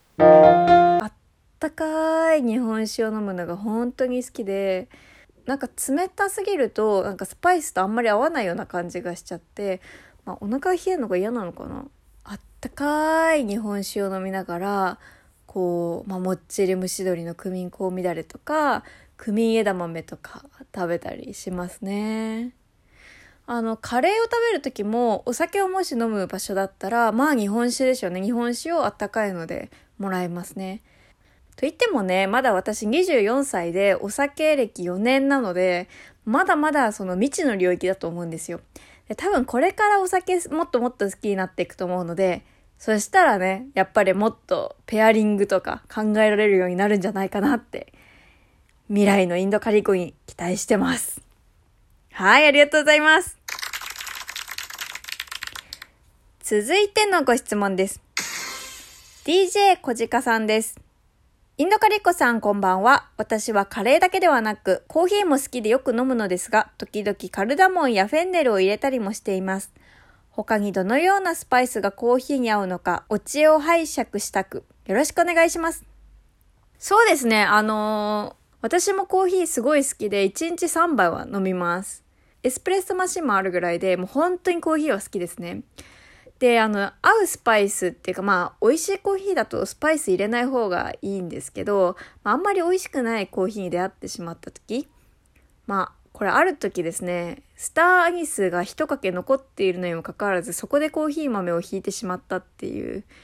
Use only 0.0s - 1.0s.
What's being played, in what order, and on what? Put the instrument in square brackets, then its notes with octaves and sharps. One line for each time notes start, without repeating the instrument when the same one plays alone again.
[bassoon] D#3 [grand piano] F3
[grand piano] F4
F4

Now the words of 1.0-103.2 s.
ったかい日本酒を飲むのが本当に好きで、なんか冷たすぎると、なんかスパイスとあんまり合わないような感じがしちゃって、まあお腹が冷えるのが嫌なのかな。あったかい日本酒を飲みながら、こう、まあ、もっちり蒸し鶏のクミン香味だれとか、クミン枝豆とか食べたりしますね。あの、カレーを食べる時も、お酒をもし飲む場所だったら、まあ日本酒でしょうね。日本酒をあったかいのでもらえますね。と言ってもね、まだ私24歳でお酒歴4年なので、まだまだその未知の領域だと思うんですよ。で多分これからお酒もっともっと好きになっていくと思うので、そしたらね、やっぱりもっとペアリングとか考えられるようになるんじゃないかなって、未来のインドカリコに期待してます。はい、ありがとうございます。続いてのご質問です。DJ 小鹿さんです。インドカリコさんこんばんは。私はカレーだけではなく、コーヒーも好きでよく飲むのですが、時々カルダモンやフェンネルを入れたりもしています。他にどのようなスパイスがコーヒーに合うのか、お知恵を拝借したく、よろしくお願いします。そうですね、あのー、私もコーヒーすごい好きで、1日3杯は飲みます。エスプレッソマシンもあるぐらいで、もう本当にコーヒーは好きですね。で、あの、合うスパイスっていうか、まあ、美味しいコーヒーだとスパイス入れない方がいいんですけど、まあ、あんまり美味しくないコーヒーに出会ってしまった時、まあ、これある時ですね、スターアニスが一かけ残っているのにもかかわらず、そこでコーヒー豆をひいてしまったっていう